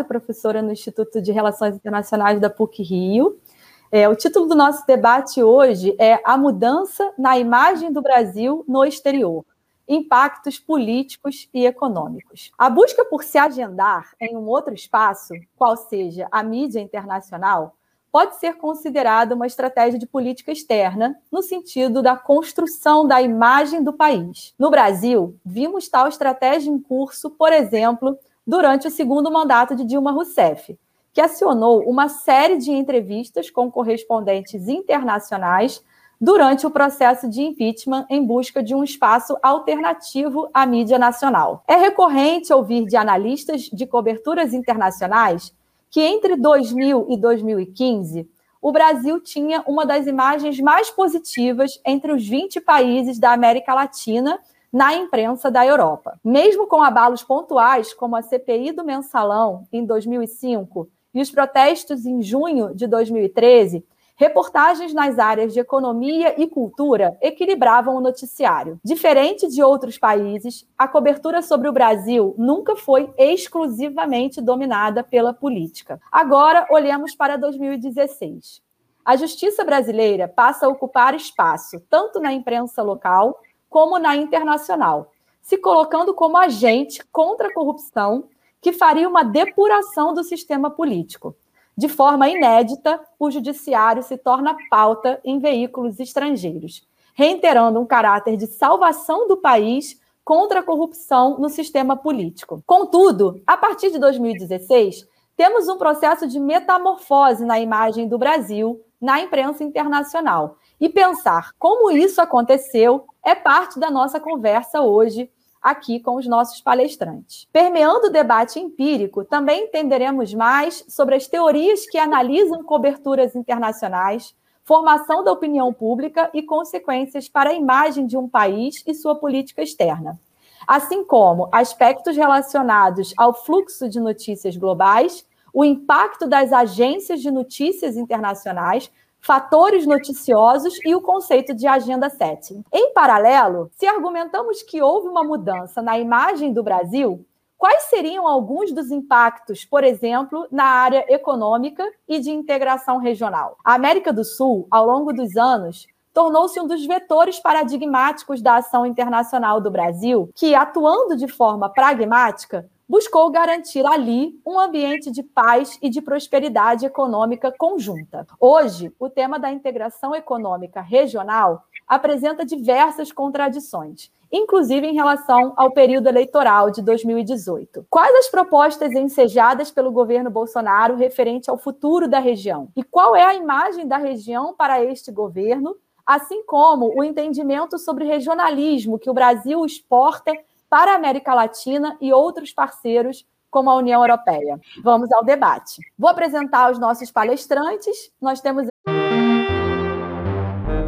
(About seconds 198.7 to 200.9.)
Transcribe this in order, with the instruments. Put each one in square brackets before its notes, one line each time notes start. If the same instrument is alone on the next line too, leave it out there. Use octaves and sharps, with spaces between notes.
[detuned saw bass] D#3 [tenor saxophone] G4
[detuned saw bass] A#3
F2
G2
[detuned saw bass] E1 [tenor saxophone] D#3